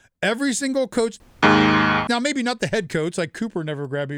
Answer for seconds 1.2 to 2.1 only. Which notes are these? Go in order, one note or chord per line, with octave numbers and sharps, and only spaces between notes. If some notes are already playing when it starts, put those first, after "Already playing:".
D#2 G#2 G#3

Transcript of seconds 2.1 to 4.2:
Now, maybe not the head coach. Like Cooper never grabbed me.